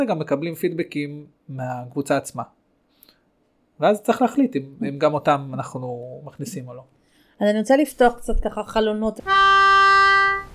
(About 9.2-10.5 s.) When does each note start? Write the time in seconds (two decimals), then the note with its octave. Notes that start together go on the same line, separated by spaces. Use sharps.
9.28 G4